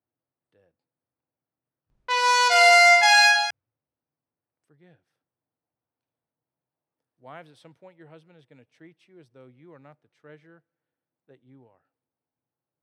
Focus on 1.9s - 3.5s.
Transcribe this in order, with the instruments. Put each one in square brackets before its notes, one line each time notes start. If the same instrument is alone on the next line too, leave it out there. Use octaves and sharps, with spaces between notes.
[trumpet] B4
F5
G#5